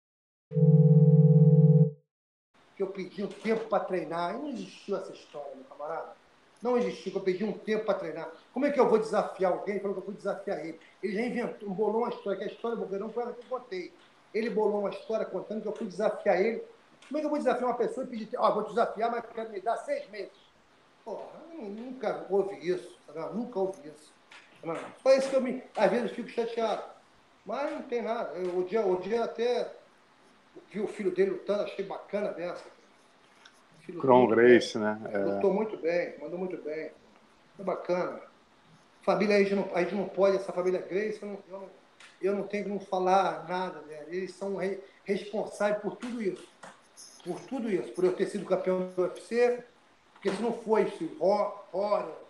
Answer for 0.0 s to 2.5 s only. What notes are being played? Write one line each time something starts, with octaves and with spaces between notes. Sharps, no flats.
D3 E3